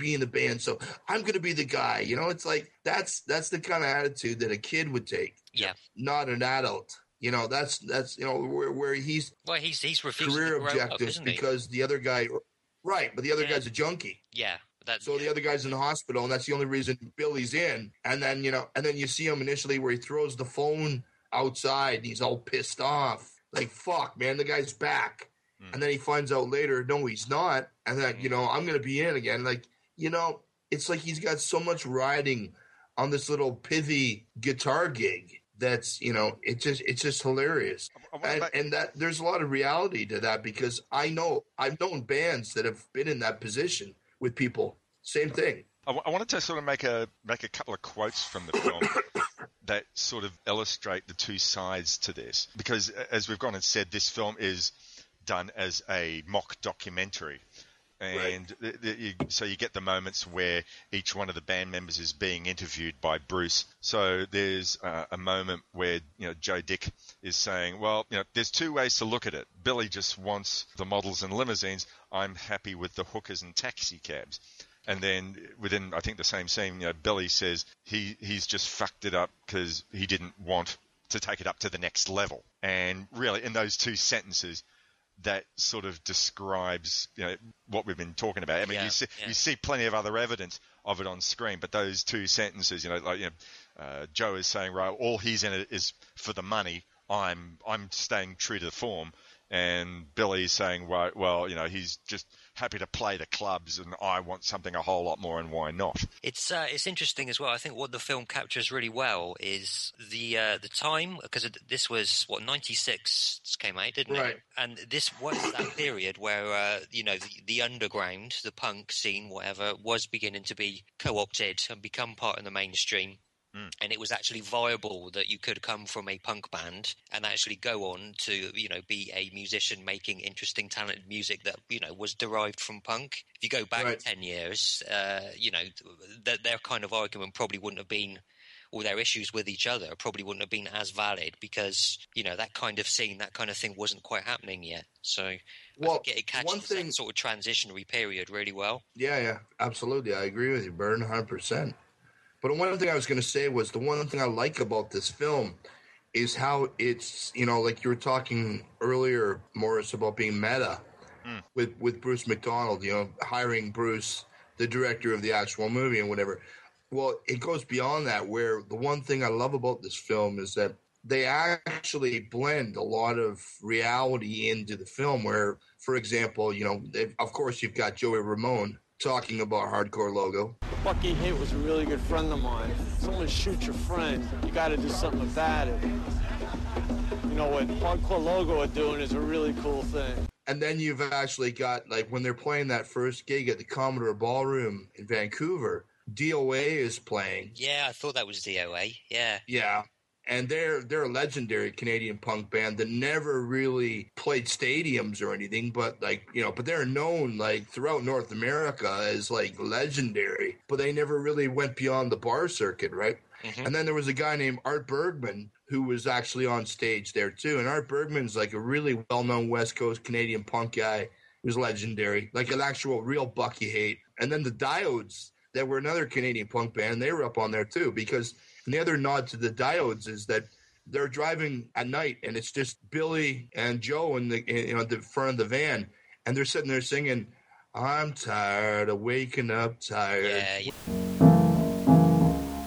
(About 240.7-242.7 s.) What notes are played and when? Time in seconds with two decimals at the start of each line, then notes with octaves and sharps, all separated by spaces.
240.87 F#1
241.20 F#2 C#3 E3 A3
241.54 F#1
241.87 F#2 C#3 E3 A3
242.21 C#2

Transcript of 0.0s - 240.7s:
be in the band, so I'm going to be the guy. You know, it's like that's that's the kind of attitude that a kid would take, Yeah. not an adult. You know, that's that's you know where where he's Well, he's, he's refusing career up, objectives isn't because the other guy, right? But the other Yeah. guy's a junkie. Yeah. That, So the other guy's in the hospital, and that's the only reason Billy's in. And then you know, and then you see him initially where he throws the phone outside, and he's all pissed off, like "fuck, man, the guy's back." And then he finds out later, no, he's not. And then you know, I'm gonna be in again. Like you know, it's like he's got so much riding on this little pithy guitar gig. That's you know, it's just it's just hilarious, and, and that there's a lot of reality to that because I know I've known bands that have been in that position with people. Same thing. I, w- I wanted to sort of make a make a couple of quotes from the film that sort of illustrate the two sides to this, because as we've gone and said, this film is done as a mock documentary. And th- th- you, so you get the moments where each one of the band members is being interviewed by Bruce. So there's uh, a moment where you know Joe Dick is saying, "Well, you know, there's two ways to look at it. Billy just wants the models and limousines. I'm happy with the hookers and taxi cabs." And then within, I think the same scene, you know, Billy says he he's just fucked it up because he didn't want to take it up to the next level. And really, in those two sentences, that sort of describes you know what we've been talking about. I mean, Yeah, you see yeah. you see plenty of other evidence of it on screen, but those two sentences, you know, like you know, uh, Joe is saying, right, all he's in it is for the money. I'm I'm staying true to the form, and Billy's saying, right, well, you know, he's just happy to play the clubs, and I want something a whole lot more, and why not? It's uh, it's interesting as well. I think what the film captures really well is the uh, the time because this was what ninety six came out, didn't Right. it? And this was that period where uh, you know the, the underground, the punk scene, whatever, was beginning to be co opted and become part of the mainstream. And it was actually viable that you could come from a punk band and actually go on to, you know, be a musician making interesting, talented music that, you know, was derived from punk. If you go back Right. 10 years, uh, you know, th- their kind of argument probably wouldn't have been, or their issues with each other probably wouldn't have been as valid because, you know, that kind of scene, that kind of thing wasn't quite happening yet. So I think it catches one thing- that sort of transitionary period really well. Yeah, yeah, absolutely. I agree with you, Burn, hundred percent. But one thing I was going to say was the one thing I like about this film is how it's you know like you were talking earlier, Maurice, about being meta hmm. with with Bruce McDonald. You know, hiring Bruce, the director of the actual movie and whatever. Well, it goes beyond that. Where the one thing I love about this film is that they actually blend a lot of reality into the film. Where, for example, you know, of course, you've got Joey Ramone talking about hardcore logo. Bucky Haight was a really good friend of mine. Someone shoot your friend, you got to do something about it. You know what Hardcore Logo are doing is a really cool thing. And then you've actually got like when they're playing that first gig at the Commodore Ballroom in Vancouver, DOA is playing. Yeah, I thought that was DOA. Yeah. Yeah. And they're they're a legendary Canadian punk band that never really played stadiums or anything, but like you know, but they're known like throughout North America as like legendary, but they never really went beyond the bar circuit, right? Mhm. And then there was a guy named Art Bergman who was actually on stage there too, and Art Bergman's like a really well-known West Coast Canadian punk guy. He was legendary, like an actual real Bucky Haight. And then the Diodes, that were another Canadian punk band, they were up on there too because the other nod to the Diodes is that they're driving at night and it's just Billy and Joe in the in, you know the front of the van and they're sitting there singing I'm tired of waking up tired Yeah, yeah.